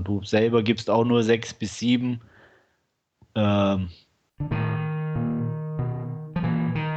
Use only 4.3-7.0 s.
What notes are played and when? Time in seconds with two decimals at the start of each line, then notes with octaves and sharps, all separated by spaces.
4.40 D3
4.51 A2 D#3
5.16 A#2
5.79 B2
6.36 F3
6.43 A#2 E3
6.75 D#3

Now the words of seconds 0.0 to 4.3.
Du selber gibst auch nur sechs bis sieben. Ähm,